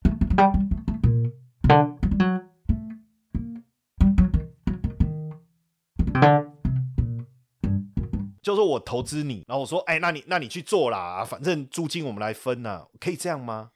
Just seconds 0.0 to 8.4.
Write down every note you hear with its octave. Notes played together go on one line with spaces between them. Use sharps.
A3
A3
F#3
G3
G3
A3
A3
A#2
C3
D3
F#3
G3
F#3
A3
A#3
G3
F#3
D#3
F#3
D#3
D#3
D#3
D3
C3
D3
C3
A#2
G2
F#2
G2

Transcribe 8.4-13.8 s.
就是说我投资你，然后我说，哎，那你那你去做啦，反正租金我们来分呐、可以这样吗？